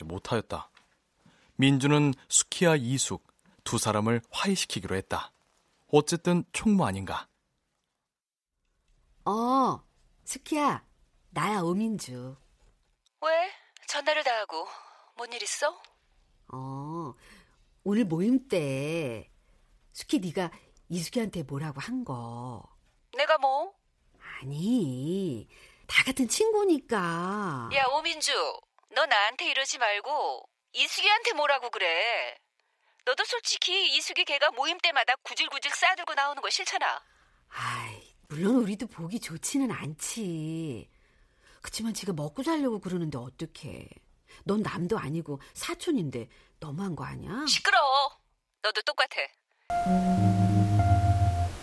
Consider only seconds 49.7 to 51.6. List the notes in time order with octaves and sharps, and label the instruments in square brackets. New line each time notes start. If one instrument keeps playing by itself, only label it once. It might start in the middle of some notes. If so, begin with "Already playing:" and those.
Already playing: [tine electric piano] F5
F#3
G#2
G#2
F2 F5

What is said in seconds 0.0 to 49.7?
못하였다. 민주는 수키와 이숙 두 사람을 화해시키기로 했다. 어쨌든 총무 아닌가? 어, 스키야. 나야, 오민주. 왜? 전화를 다 하고 뭔일 있어? 어, 오늘 모임 때 수키 네가 이숙이한테 뭐라고 한 거. 내가 뭐? 아니, 다 같은 친구니까. 야, 오민주. 너 나한테 이러지 말고 이숙이한테 뭐라고 그래. 너도 솔직히 이숙이 걔가 모임 때마다 구질구질 싸들고 나오는 거 싫잖아. 아이, 물론 우리도 보기 좋지는 않지. 그치만 지가 먹고 살려고 그러는데 어떡해. 넌 남도 아니고 사촌인데 너무한 거 아니야? 시끄러워. 너도 똑같아.